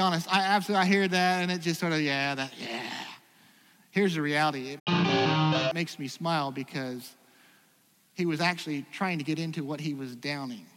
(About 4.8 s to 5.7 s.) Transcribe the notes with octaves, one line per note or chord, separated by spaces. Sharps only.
D3 F3
C#4 G4
D#3
C5 E5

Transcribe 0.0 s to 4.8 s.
honest. I absolutely I hear that, and it just sort of, yeah, that, yeah. Here's the reality. It